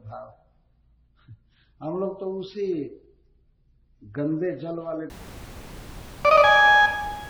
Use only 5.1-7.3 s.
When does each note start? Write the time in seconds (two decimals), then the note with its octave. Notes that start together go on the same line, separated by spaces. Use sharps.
6.25 D5
6.31 D#5
6.38 D5
6.44 G#5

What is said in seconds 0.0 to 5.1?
भाव हम लोग तो उसी गंदे जल वाले